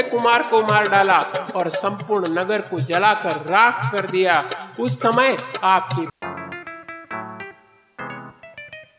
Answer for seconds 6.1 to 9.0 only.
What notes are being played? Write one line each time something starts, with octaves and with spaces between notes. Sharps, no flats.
F#2 C#3 F3 A3 F4
E4
F4
E4
E4
A2 F#3 A3 E4
G4
C3 E3 G#3 B3 C5
C#5
E5
D5
D#5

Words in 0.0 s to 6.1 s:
कुमार को मार डाला और संपूर्ण नगर को जलाकर राख कर दिया। उस समय आपके